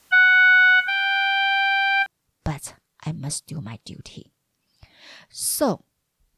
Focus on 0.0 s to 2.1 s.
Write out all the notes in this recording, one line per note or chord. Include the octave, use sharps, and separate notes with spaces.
F#5
G5